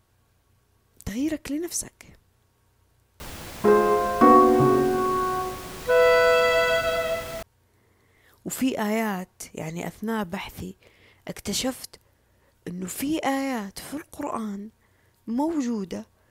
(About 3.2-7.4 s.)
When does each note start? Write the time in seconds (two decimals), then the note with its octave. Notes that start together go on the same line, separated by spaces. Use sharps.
3.64 G#3 F4 G#4 C5
4.21 A#3 B3 D4 F#4
4.60 C#3
5.89 B4 E5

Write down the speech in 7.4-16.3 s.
وفي آيات يعني أثناء بحثي اكتشفت إنه في آيات في القرآن موجودة